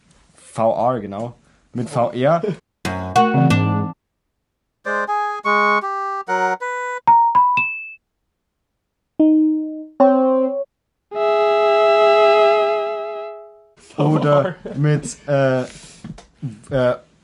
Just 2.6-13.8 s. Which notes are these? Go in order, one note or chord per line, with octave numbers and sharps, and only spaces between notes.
F#2
A3 F#4 A#4
C#3 E3 C4
G#2 D4
G#3 C5 D5
G#4 G#5
G#3 C#6
G4
F#3 A#4 F#5
B4
A#5
B5
E7
D#4
C4 C#5
G#4 E5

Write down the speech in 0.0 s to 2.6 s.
VR genau, mit VR